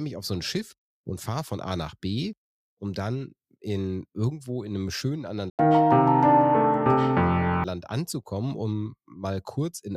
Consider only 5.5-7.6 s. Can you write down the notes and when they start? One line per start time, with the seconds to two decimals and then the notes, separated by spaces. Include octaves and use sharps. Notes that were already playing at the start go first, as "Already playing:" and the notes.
5.59 D#3 F5
5.75 A#5
5.91 C3 A#5
6.07 A5
6.23 D4 A5
6.55 A3
6.86 C3
7.17 F2